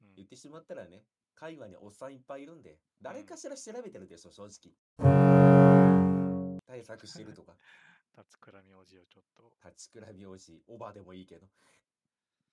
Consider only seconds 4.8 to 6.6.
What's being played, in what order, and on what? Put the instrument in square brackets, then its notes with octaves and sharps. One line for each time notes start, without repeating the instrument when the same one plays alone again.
[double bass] F#2 C#3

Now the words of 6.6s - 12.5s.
対策してるとか。立つくらみおじをちょっと。立ちくらみおじ、おばでもいいけど。